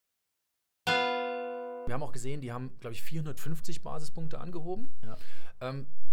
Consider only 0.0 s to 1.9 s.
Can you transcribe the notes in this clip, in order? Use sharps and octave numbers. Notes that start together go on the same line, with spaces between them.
B3 F4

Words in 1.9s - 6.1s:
Wir haben auch gesehen, die haben, glaube ich, 450 Basispunkte angehoben. Ähm,